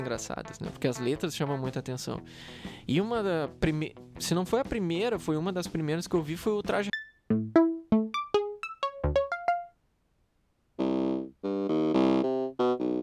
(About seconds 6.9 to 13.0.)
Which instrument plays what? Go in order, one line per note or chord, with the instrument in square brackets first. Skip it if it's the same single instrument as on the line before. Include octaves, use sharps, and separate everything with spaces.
[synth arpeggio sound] A6
A2
E4
A3
D6
G#4
E6
C#5
D2
C#5
F5
F5
[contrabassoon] C2
G2
D#2
C2
C3
B2
B1